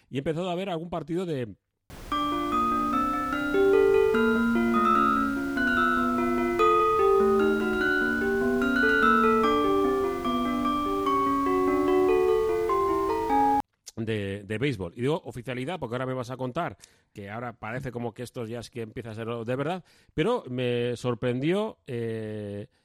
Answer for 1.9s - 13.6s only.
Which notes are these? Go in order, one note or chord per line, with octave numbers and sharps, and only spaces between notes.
D4 D6
F4
A#3 D#6
D4
C4 E6
C4
D4 F6
G4
A4
A4
A#3 F6
A#3
F4
A3 D#6
E6
C#4 F6
C#4
F4
B3 F#6
F6
F4 E6
B3
F4
F4
A4 D#6
A4
G4
A3
D#4 F6
F#4 F6
F6
D4 F#6
A#3
G4
B3
C#4 F6
F#6
A4
F6
A#3 E6
A4
D4 D6
G4
C4
F4
B3 D6
D4
D4 D6
G4
C#4 C#6
C#4
F#4
D4
F#4
A4
A4
F4
G4 C6
E4
A4 A#5
C#4 G#5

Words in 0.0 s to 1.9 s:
Y he empezado a ver algún partido de,